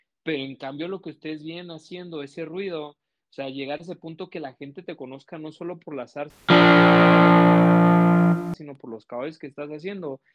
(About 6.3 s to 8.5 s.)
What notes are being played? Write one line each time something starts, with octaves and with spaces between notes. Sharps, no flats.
F3 D4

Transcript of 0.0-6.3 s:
Pero en cambio lo que ustedes vienen haciendo, ese ruido, o sea, llegar a ese punto que la gente te conozca no solo por el azar,